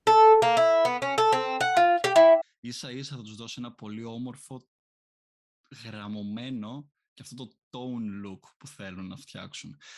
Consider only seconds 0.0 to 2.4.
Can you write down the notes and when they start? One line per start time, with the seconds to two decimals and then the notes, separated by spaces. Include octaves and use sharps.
0.07 A4
0.42 A#3
0.57 E4
0.85 B3
1.02 C#4
1.18 A4
1.32 C4
1.60 F#5
1.77 F4
2.04 G4
2.16 E4